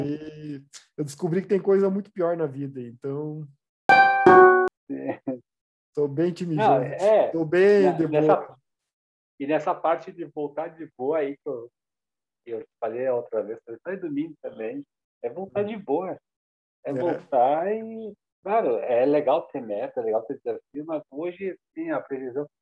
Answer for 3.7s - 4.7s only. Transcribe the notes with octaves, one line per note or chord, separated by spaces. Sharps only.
G5
F#4